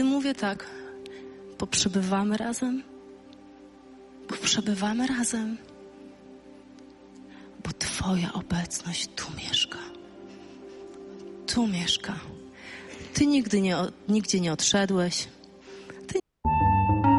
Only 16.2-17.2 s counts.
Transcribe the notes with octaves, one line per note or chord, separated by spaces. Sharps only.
D#2 A5
G2
G#2
C#4 A#5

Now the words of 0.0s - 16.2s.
mówię tak, poprzebywamy razem bo przebywamy razem, bo Twoja obecność tu mieszka. Tu mieszka. Ty nigdy nie, nigdzie nie odszedłeś. Ty